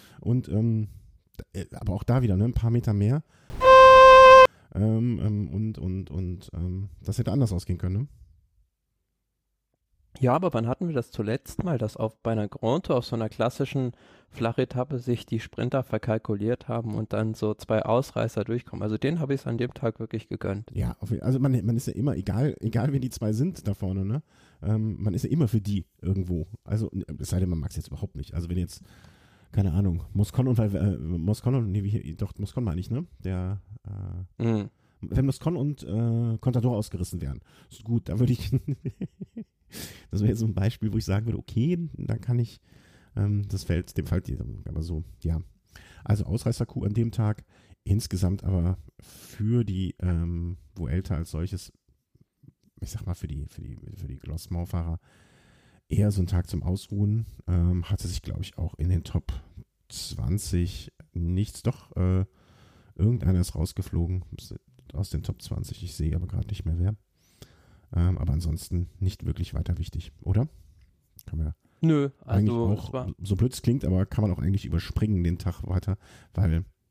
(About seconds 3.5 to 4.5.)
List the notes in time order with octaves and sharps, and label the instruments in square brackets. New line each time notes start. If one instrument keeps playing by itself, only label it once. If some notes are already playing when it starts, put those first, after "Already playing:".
[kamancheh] C5